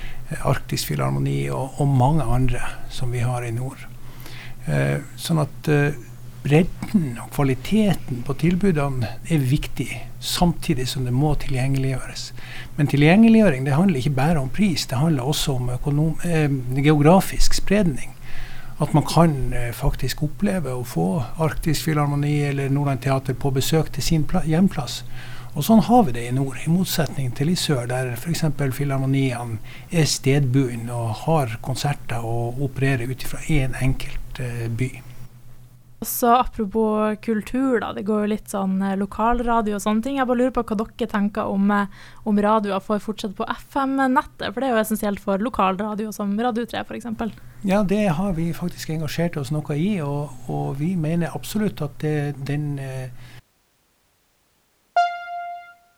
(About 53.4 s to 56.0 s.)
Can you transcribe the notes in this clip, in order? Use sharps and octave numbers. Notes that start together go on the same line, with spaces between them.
F5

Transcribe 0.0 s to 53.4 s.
eh, Arktisk Filharmoni og, og, mange andre som vi har i nord. Eh, sånn at eh, bredden og kvaliteten på tilbudene er viktig, samtidig som det må tilgjengeliggjøres. Men tilgjengeliggjøring det handler ikke bare om pris, det handler også om økonom, eh, geografisk spredning. At man kan eh, faktisk oppleve å få Arktisk Filharmoni eller Nordland Teater på besøk til sin hjemplass. Og sånn har vi det i nord, i motsetning til i sør, der f.eks. filharmoniene er stedbundne og har konserter og opererer ut fra én en enkelt eh, by. Så apropos kultur, da. Det går jo litt sånn eh, lokalradio og sånne ting. Jeg bare lurer på hva dere tenker om, eh, om radioer får fortsette på FM-nettet. For det er jo essensielt for lokalradio som Radio 3 f.eks. Ja, det har vi faktisk engasjert oss noe i. Og, og vi mener absolutt at det, den eh,